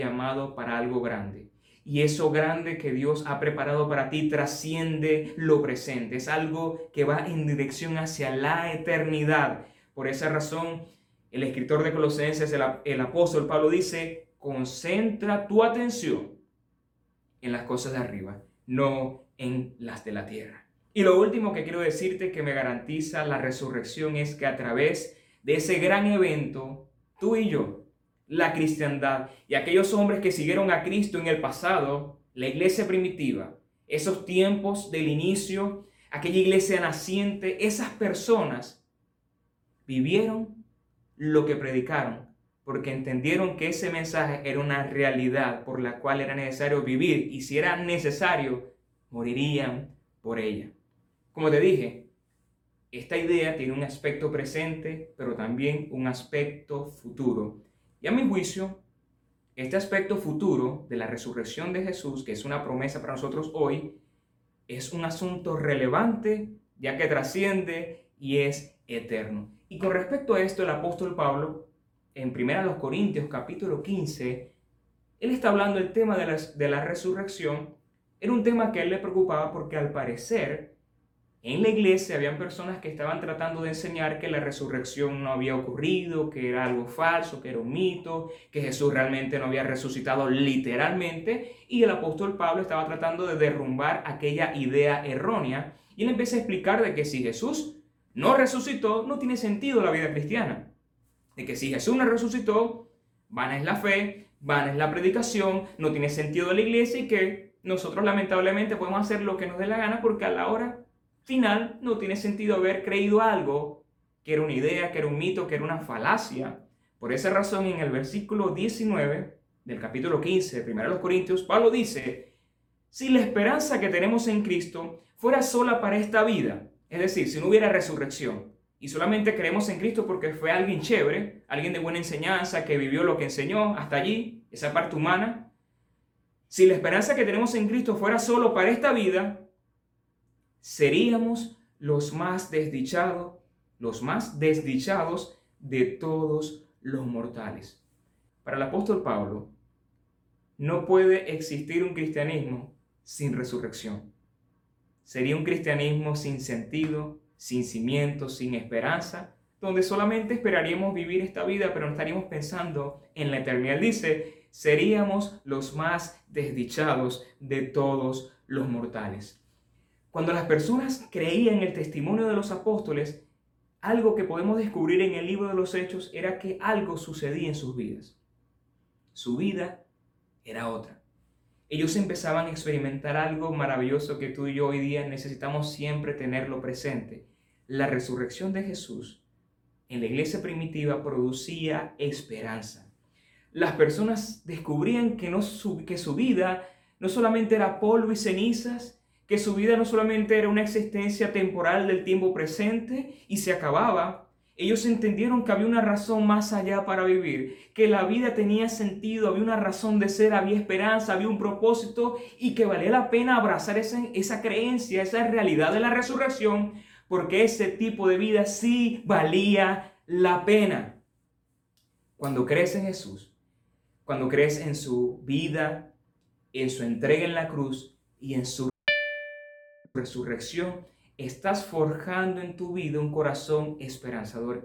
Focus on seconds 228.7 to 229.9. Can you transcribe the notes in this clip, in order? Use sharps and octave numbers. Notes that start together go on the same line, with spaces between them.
D5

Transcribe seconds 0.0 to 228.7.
llamado para algo grande. Y eso grande que Dios ha preparado para ti trasciende lo presente. Es algo que va en dirección hacia la eternidad. Por esa razón, el escritor de Colosenses, el, apóstol Pablo dice, concentra tu atención en las cosas de arriba, no en las de la tierra. Y lo último que quiero decirte que me garantiza la resurrección es que a través de ese gran evento tú y yo, la cristiandad y aquellos hombres que siguieron a Cristo en el pasado, la iglesia primitiva, esos tiempos del inicio, aquella iglesia naciente, esas personas vivieron lo que predicaron, porque entendieron que ese mensaje era una realidad por la cual era necesario vivir y si era necesario, morirían por ella. Como te dije, esta idea tiene un aspecto presente, pero también un aspecto futuro. Y a mi juicio, este aspecto futuro de la resurrección de Jesús, que es una promesa para nosotros hoy, es un asunto relevante, ya que trasciende y es eterno. Y con respecto a esto, el apóstol Pablo, en 1 Corintios capítulo 15, él está hablando del tema de la, de la resurrección. Era un tema que a él le preocupaba porque al parecer en la iglesia habían personas que estaban tratando de enseñar que la resurrección no había ocurrido, que era algo falso, que era un mito, que Jesús realmente no había resucitado literalmente, y el apóstol Pablo estaba tratando de derrumbar aquella idea errónea, y él empieza a explicar de que si Jesús no resucitó, no tiene sentido la vida cristiana. De que si Jesús no resucitó, vana es la fe, vana es la predicación, no tiene sentido la iglesia y que nosotros lamentablemente podemos hacer lo que nos dé la gana porque a la hora final no tiene sentido haber creído algo que era una idea, que era un mito, que era una falacia. Por esa razón, en el versículo 19 del capítulo 15 de 1 Corintios, Pablo dice, si la esperanza que tenemos en Cristo fuera sola para esta vida, es decir, si no hubiera resurrección, y solamente creemos en Cristo porque fue alguien chévere, alguien de buena enseñanza, que vivió lo que enseñó hasta allí, esa parte humana, si la esperanza que tenemos en Cristo fuera solo para esta vida, seríamos los más desdichados, los más desdichados de todos los mortales. Para el apóstol Pablo, no puede existir un cristianismo sin resurrección. Sería un cristianismo sin sentido, sin cimientos, sin esperanza, donde solamente esperaríamos vivir esta vida, pero no estaríamos pensando en la eternidad. dice, seríamos los más desdichados de todos los mortales. Cuando las personas creían el testimonio de los apóstoles, algo que podemos descubrir en el libro de los Hechos era que algo sucedía en sus vidas. Su vida era otra. Ellos empezaban a experimentar algo maravilloso que tú y yo hoy día necesitamos siempre tenerlo presente. La resurrección de Jesús en la iglesia primitiva producía esperanza. Las personas descubrían que, no, que su vida no solamente era polvo y cenizas, que su vida no solamente era una existencia temporal del tiempo presente y se acababa, ellos entendieron que había una razón más allá para vivir, que la vida tenía sentido, había una razón de ser, había esperanza, había un propósito y que valía la pena abrazar esa, esa creencia, esa realidad de la resurrección, porque ese tipo de vida sí valía la pena. Cuando crees en Jesús, cuando crees en su vida, en su entrega en la cruz, y en su